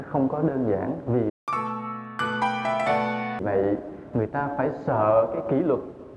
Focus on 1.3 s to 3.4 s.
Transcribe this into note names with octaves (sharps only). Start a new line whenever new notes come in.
D6
B2 A3 C#6 E6
B2 A3 D6 F#6
G5 B5
E5 G5
E5
B2 A3 D5 F#5